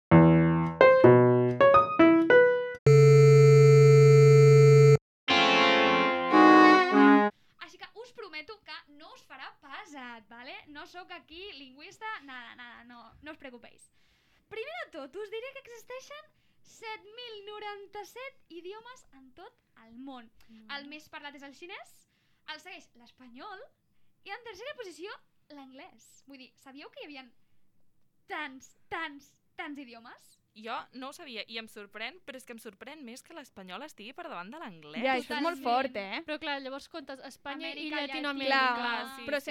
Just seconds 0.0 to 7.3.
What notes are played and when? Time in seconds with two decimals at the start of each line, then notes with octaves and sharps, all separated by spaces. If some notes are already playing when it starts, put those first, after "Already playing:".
0.11 E2
0.81 C5
1.04 B2
1.61 C#5
1.74 D#6
1.99 E4
2.30 B4
2.86 C#3 A4
5.30 G#3 A3 C4 C#4 F4
6.31 D3 E3 G#3 D#4 F#4
6.92 G#3 C#4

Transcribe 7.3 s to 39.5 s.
Així que us prometo que no us farà pesat, ¿vale? No sóc aquí lingüista, nada, nada, no, no us preocupéis. Primer de tot, us diré que existeixen 7.097 idiomes en tot el món. El més parlat és el xinès, el segueix l'espanyol i en tercera posició l'anglès. Vull dir, sabíeu que hi havia tants, tants, tants idiomes? Jo no ho sabia i em sorprèn, però és que em sorprèn més que l'espanyol estigui per davant de l'anglès. Ja, això és molt fort, eh? Però clar, llavors comptes Espanya Amèrica, i Llatinoamèrica. Clar, Clar, sí, però sí.